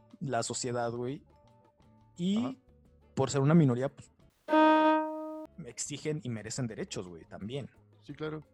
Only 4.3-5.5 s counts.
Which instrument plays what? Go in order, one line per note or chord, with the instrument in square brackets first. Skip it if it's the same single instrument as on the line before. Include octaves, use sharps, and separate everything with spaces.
[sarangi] D#4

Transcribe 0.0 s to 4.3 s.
la sociedad, güey. Y Ajá. por ser una minoría, pues